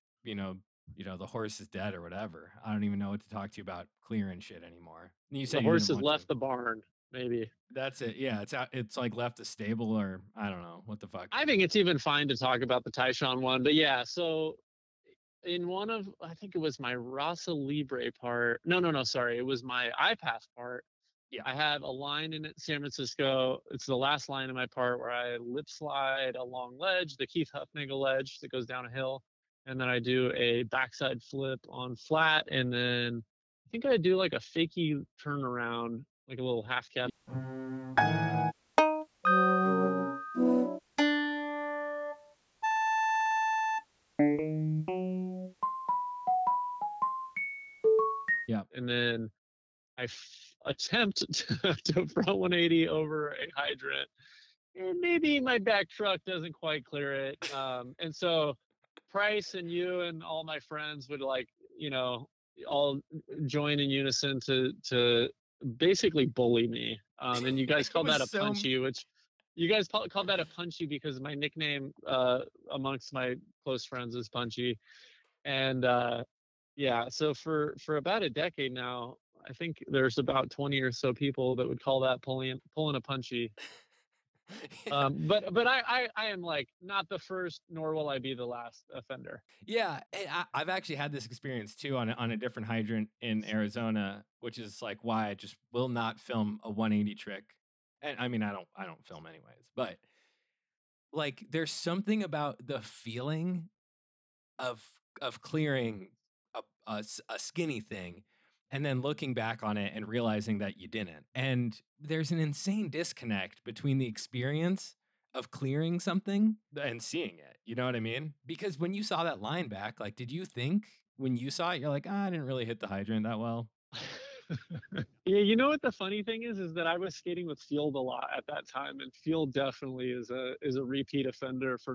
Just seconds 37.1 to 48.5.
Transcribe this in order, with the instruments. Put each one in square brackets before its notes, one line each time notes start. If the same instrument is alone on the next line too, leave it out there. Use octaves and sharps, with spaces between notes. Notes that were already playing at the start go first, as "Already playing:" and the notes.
[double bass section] C3
[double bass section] A2 D#3 E3 [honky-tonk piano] F#5 G#5 G#6
[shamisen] D#4
[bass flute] F#3 [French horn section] C5 [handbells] D#6 G6
[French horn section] C3 C#4 A#4
[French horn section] F#3 D4 E4 [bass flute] B3
[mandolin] D4
[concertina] A5
[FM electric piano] D3
D#3
F#3
[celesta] C6
B5
F#5
B5
G#5
C6
C#7
A4
C#6
A#6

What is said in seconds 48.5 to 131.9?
Yeah. And then I f- attempt to, to front 180 over a hydrant. And maybe my back truck doesn't quite clear it. Um, and so Price and you and all my friends would like, you know, all join in unison to to basically bully me. Um, and you guys called that a so- punchy, which you guys call, called that a punchy because my nickname uh, amongst my close friends is punchy. And uh, yeah, so for for about a decade now, I think there's about 20 or so people that would call that pulling pulling a punchy. Um, but but I, I I am like not the first, nor will I be the last offender. Yeah, and I, I've actually had this experience too on a, on a different hydrant in Arizona, which is like why I just will not film a 180 trick. And I mean, I don't I don't film anyways, but like there's something about the feeling of of clearing a, a skinny thing and then looking back on it and realizing that you didn't. And there's an insane disconnect between the experience of clearing something and seeing it. You know what I mean? Because when you saw that line back, like, did you think when you saw it, you're like, ah, I didn't really hit the hydrant that well? yeah, you know what the funny thing is is that I was skating with Field a lot at that time, and Field definitely is a is a repeat offender for